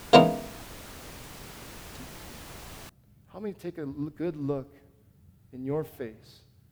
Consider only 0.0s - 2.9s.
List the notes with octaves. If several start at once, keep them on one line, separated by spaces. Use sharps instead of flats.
C#3 E3 G#3 A#3 B3 D#4